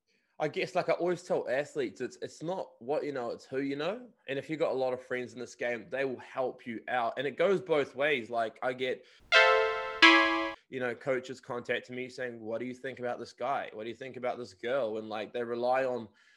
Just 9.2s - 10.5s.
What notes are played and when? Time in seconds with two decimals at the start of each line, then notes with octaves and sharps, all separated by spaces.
9.32 A4 C5 E5 F5
10.02 E4 C#5 G#5 B5 C6 D6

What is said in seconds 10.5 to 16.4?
you know, coaches contacting me saying, What do you think about this guy? What do you think about this girl? And like they rely on